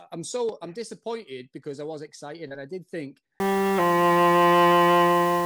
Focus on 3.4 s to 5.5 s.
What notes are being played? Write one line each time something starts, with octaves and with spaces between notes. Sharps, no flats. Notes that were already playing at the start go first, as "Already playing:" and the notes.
Already playing: G3
F3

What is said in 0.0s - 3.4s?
I'm so I'm disappointed because I was excited and I did think